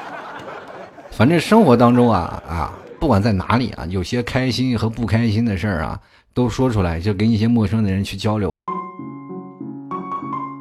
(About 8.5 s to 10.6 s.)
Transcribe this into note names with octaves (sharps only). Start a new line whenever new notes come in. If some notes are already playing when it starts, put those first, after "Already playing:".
F#3 C6
C#3
F#3
C#3
F#3 C#6
C#6
C#3
C6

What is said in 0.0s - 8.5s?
反正生活当中啊啊，不管在哪里啊，有些开心和不开心的事儿啊。都说出来，就跟一些陌生的人去交流。